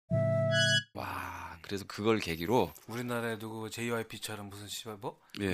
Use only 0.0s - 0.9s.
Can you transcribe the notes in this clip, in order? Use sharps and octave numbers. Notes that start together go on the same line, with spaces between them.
A2 C#3 F3 E5
F#6 G#6